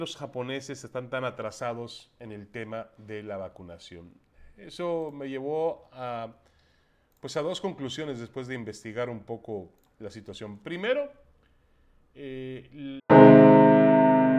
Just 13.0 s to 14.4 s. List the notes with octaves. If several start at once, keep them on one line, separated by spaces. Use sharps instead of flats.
C3 D#3 G#3 C4